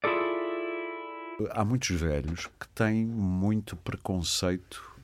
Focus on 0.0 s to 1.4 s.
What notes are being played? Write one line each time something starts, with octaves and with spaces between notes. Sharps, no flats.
E4 F4 G#4 A4 D5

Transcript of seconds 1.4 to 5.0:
Há muitos velhos que têm muito preconceito,